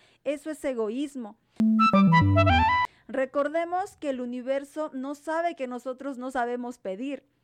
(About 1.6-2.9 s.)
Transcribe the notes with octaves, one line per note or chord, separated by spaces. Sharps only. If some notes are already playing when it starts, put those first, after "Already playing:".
Already playing: A3
E6
G3 D6
E3 B5
G2
E5
E5
E2 G5
A5
B5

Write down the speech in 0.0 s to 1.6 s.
Eso es egoísmo.